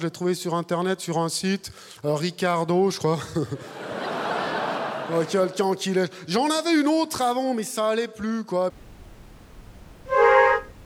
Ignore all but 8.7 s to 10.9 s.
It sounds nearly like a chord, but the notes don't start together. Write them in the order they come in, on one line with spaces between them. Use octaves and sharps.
C5 C#5 G#4 A#4